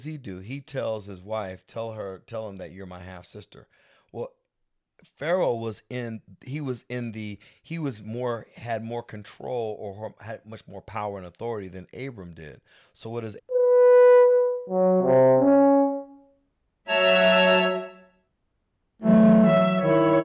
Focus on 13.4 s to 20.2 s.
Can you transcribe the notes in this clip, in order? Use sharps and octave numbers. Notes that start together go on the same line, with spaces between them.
B4
F#3
C3
C#4
F#3 C#5 E5 A5 A#5
E3 F#3 A3
F#3 E5
D#3 E4 C#5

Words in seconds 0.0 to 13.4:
he do? He tells his wife, tell her, tell him that you're my half sister. Well, Pharaoh was in he was in the he was more had more control or had much more power and authority than Abram did. So what does